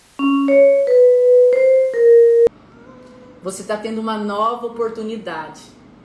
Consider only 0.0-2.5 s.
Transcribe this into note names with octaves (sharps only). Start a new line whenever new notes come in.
C#4
C#5
B4
C5
A#4